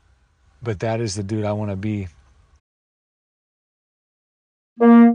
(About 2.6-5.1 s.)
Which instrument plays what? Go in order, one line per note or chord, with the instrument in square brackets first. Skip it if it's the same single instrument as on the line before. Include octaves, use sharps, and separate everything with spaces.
[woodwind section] A#3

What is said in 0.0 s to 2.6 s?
But that is the dude I want to be.